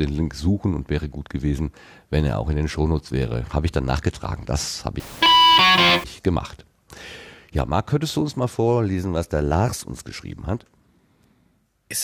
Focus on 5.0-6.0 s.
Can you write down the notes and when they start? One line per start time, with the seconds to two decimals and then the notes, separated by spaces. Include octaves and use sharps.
5.22 E4 B5
5.59 F#3
5.78 F2 F3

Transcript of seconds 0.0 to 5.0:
den Link suchen und wäre gut gewesen, wenn er auch in den Shownotes wäre. Habe ich dann nachgetragen. Das habe